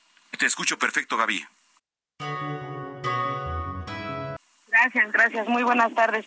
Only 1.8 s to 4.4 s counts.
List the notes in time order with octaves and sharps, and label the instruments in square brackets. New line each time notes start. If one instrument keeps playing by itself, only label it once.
[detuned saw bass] D3 [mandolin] B3 F#4 C#5
[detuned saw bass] D3
C#3
C#3
[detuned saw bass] B2 [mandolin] B3 F#4 C#5
[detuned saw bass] C#3
E2
F#2
[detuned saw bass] G#2 [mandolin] E4 B4 E5
[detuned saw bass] C#3